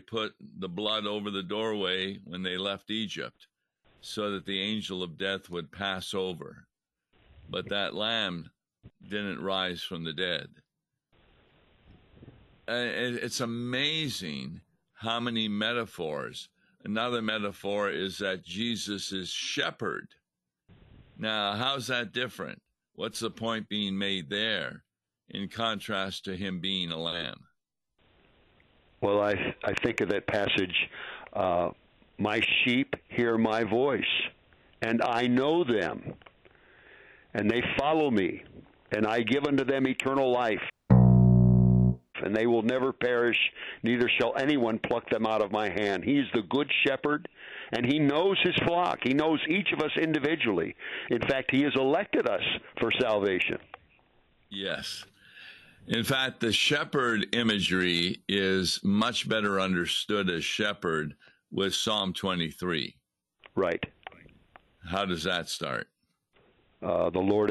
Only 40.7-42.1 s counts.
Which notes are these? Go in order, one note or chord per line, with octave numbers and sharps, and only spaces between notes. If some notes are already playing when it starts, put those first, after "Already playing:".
B1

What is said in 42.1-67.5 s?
and they will never perish, neither shall anyone pluck them out of my hand. He is the good shepherd, and he knows his flock. He knows each of us individually. In fact, he has elected us for salvation. Yes. In fact, the shepherd imagery is much better understood as shepherd with Psalm 23. Right. How does that start? Uh, the Lord